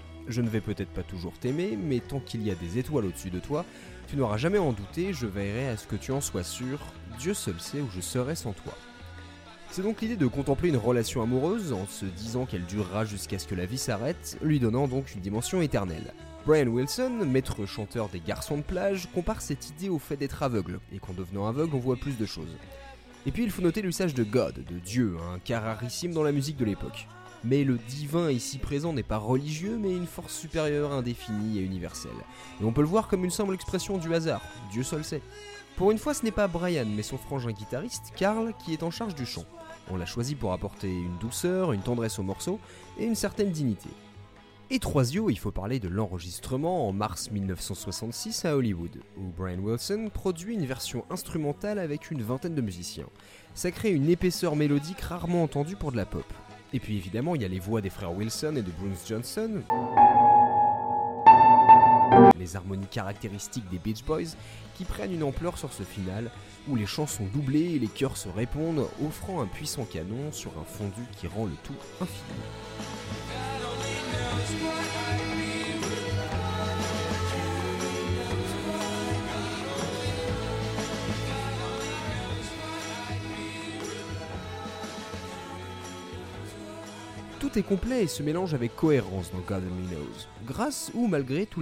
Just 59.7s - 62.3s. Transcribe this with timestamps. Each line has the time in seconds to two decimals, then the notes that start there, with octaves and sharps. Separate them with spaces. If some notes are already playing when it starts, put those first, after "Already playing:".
Already playing: A#3 A5
59.97 G#5
61.26 A5
61.69 A5
62.12 B2 G3 A#3 G5